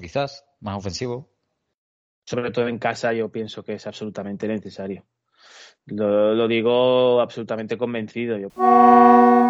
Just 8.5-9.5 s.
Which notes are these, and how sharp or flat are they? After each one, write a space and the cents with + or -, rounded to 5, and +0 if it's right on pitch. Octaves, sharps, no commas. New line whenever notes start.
B3 -40 F#4 +15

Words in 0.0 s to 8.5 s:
quizás, más ofensivo. Sobre todo en casa, yo pienso que es absolutamente necesario. Lo, digo absolutamente convencido. Yo